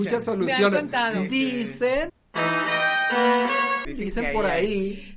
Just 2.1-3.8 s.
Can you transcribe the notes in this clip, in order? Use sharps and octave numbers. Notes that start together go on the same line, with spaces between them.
E3 D#4
D#5 G5
A#3 B3
C#5